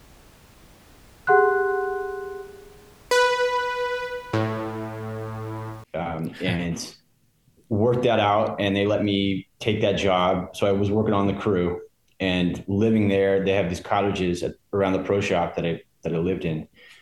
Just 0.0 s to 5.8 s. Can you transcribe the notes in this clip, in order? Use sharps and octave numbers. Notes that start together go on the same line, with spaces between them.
G4 G#4 F#5 C6 F#6
B4
A2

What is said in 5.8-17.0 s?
Um, and worked that out and they let me take that job. So I was working on the crew and living there. They have these cottages at, around the pro shop that I, that I lived in.